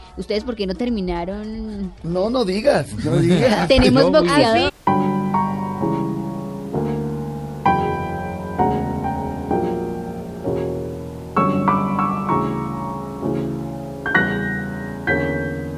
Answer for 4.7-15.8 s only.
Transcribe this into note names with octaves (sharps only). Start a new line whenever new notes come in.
G1 G2 D3 F#3 G5 B5
A#5 C#6
C#2 C#3 E3 G3
D2 D3 A#3
F#1 E2 C#3 F#3 G5 B5
E1 D2 C#3 F#5 A#5
G5
A#1 A#2 F#3 A#3 G5
E2 B2 A#3 C#4
G1 F#2 D3 G3 C#4 C#6 E6
B5 D6
C#6 E6
D2 C#3 E3 A#5 C#6
D2 C#3 E3
G6
E2 C#3 G3 B3 F#6 A#6
E2 D3 A#3 C#4 G6 B6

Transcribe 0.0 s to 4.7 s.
¿Ustedes por qué no terminaron? No, no digas, no digas. Tenemos Yo muy- boxeador.